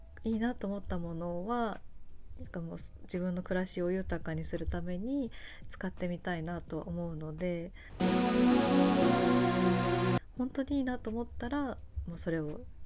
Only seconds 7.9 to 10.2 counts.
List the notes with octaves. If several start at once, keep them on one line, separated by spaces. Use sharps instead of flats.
A2 F#3 B3
C#4
B2 F#3 F4